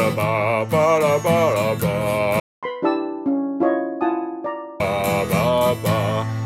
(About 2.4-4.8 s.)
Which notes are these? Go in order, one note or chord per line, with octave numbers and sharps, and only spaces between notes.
B4 B5 C6
D4 E4 G4 D5 A5 E6
C#4 F5
E4 F4 C#5 D#5
E4 F4 F#5 G#5 A5 D#6
D5 A#5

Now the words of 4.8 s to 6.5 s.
拉巴。